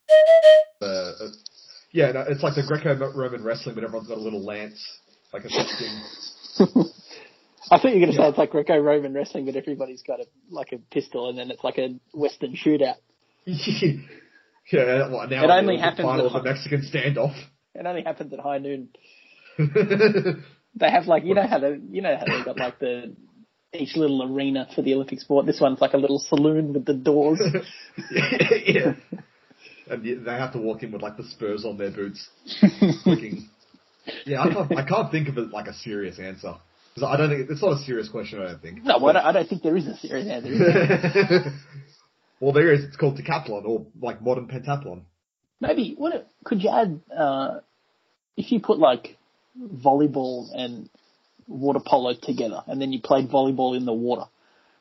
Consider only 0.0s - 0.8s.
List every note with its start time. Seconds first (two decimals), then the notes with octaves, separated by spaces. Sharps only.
0.09 D#5
0.26 E5
0.42 D#5